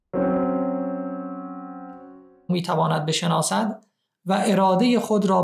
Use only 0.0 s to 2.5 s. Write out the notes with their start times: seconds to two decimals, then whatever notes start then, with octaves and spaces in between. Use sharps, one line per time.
0.13 F#3 C4 C#4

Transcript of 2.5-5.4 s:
می‌تواند بشناسد و اراده خود را